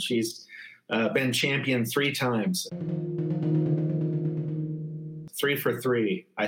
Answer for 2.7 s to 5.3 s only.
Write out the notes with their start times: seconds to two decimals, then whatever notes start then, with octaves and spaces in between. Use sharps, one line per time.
2.72 F3
2.80 D#3
2.89 F3
3.18 D#3
3.30 F3
3.43 D#3
3.55 D#3
3.66 D3
3.78 D#3
3.90 F3
4.01 D#3
4.13 D3
4.25 D#3
4.37 D3
4.48 D#3